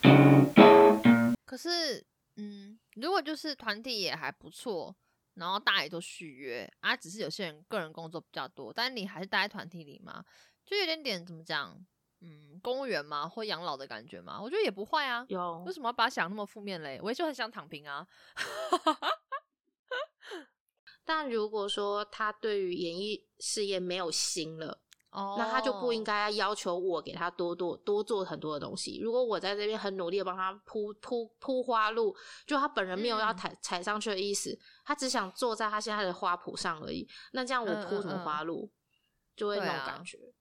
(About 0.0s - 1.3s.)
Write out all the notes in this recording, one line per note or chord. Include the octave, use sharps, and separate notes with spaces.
C#3 F#3 D4
A3 E4 G#4 C#5 E5 A5
A#2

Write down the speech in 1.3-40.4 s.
可是，嗯，如果就是团体也还不错，然后大家也都续约啊，只是有些人个人工作比较多，但你还是待在团体里嘛，就有点点怎么讲？嗯，公务员吗？或养老的感觉吗？我觉得也不坏啊。有为什么要把它想那么负面嘞？我也就很想躺平啊。但如果说他对于演艺事业没有心了，哦，那他就不应该要要求我给他多多多做很多的东西。如果我在这边很努力的帮他铺铺铺花路，就他本人没有要踩踩上去的意思，他只想坐在他现在的花圃上而已。那这样我铺什么花路，就会那种感觉。